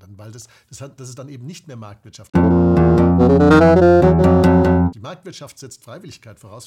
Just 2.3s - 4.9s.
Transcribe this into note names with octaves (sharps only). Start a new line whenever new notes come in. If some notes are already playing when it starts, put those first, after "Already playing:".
F2 A#2
A2
A#2
E2
F2
B2
C#3
D3
D#3
E3
F#3
F3
E2 F#3
F#3
F2
F2
F2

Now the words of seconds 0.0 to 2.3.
Dann, weil das, das, hat, das ist dann eben nicht mehr Marktwirtschaft.